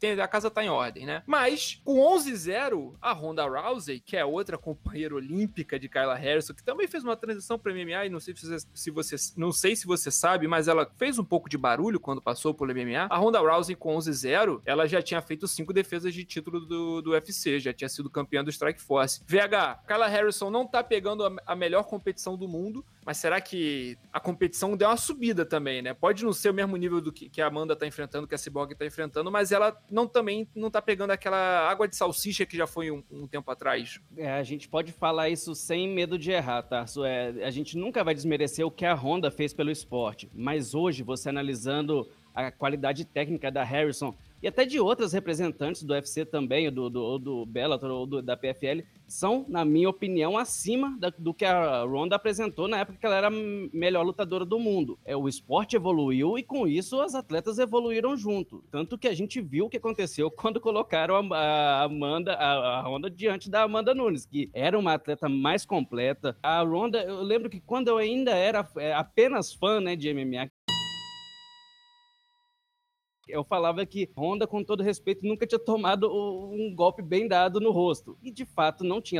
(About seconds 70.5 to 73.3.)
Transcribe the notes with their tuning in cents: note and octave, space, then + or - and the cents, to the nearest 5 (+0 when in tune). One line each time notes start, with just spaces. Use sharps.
B5 -35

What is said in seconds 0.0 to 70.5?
Tem, a casa tá em ordem, né? Mas, com 11-0, a Ronda Rousey, que é outra companheira olímpica de Kyla Harrison, que também fez uma transição para MMA, e não sei se você, não sei se você sabe, mas ela fez um pouco de barulho quando passou pelo MMA. A Ronda Rousey, com 11-0, ela já tinha feito cinco defesas de título do, do UFC, já tinha sido campeã do Strike Force. VH, Kyla Harrison não tá pegando a, a melhor competição do mundo, mas será que a competição deu uma subida também, né? Pode não ser o mesmo nível do que, que a Amanda tá enfrentando, que a Cyborg tá enfrentando, mas ela não também não tá pegando aquela água de salsicha que já foi um, um tempo atrás. É, a gente pode falar isso sem medo de errar, tá? É, a gente nunca vai desmerecer o que a Honda fez pelo esporte, mas hoje, você analisando a qualidade técnica da Harrison e até de outras representantes do UFC também, do, do, do Bellator ou do, da PFL, são, na minha opinião, acima da, do que a Ronda apresentou na época que ela era a melhor lutadora do mundo. É, o esporte evoluiu e com isso as atletas evoluíram junto. Tanto que a gente viu o que aconteceu quando colocaram a, a Amanda, a, a Ronda diante da Amanda Nunes, que era uma atleta mais completa. A Ronda, eu lembro que quando eu ainda era é, apenas fã né, de MMA,